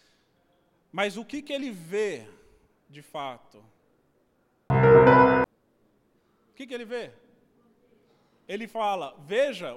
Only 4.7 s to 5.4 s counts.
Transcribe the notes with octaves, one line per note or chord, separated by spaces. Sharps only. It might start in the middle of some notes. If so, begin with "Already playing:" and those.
Already playing: C2
A#4
C3
B4